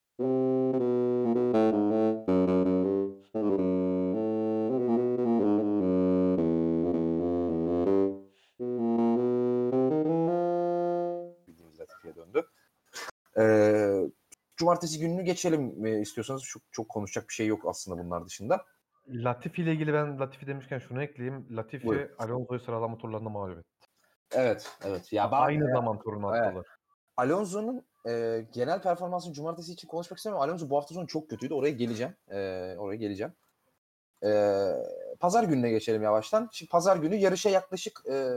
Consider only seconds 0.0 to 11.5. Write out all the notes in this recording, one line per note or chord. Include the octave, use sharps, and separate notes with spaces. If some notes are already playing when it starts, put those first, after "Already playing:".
B2
C3
C3
B2
A#2
B2
A2
G#2
A2
F#2
F#2
F#2
G2
A2
G#2
G2
F#2
A2
C3
B2
A#2
B2
B2
A#2
G2
G#2
A2
G#2
F#2
E2
F2
E2
F2
E2
F2
G2
B2
A#2
A#2
B2
C3
D#3
D#3
E3
F3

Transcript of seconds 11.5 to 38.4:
bildiğimiz Latifi'ye döndü. Ee, cumartesi gününü geçelim e, istiyorsanız. Çok, çok konuşacak bir şey yok aslında bunlar dışında. Latifi ile ilgili ben Latifi demişken şunu ekleyeyim. Latifi. Alonso'yu sıralama turlarında mağlup etti. Evet, evet. Ya ben, Aynı zaman turunu Evet. attılar. Alonso'nun e, genel performansını cumartesi için konuşmak istemiyorum. Alonso bu hafta sonu çok kötüydü. Oraya geleceğim. E, oraya geleceğim. E, pazar gününe geçelim yavaştan. Şimdi pazar günü yarışa yaklaşık e,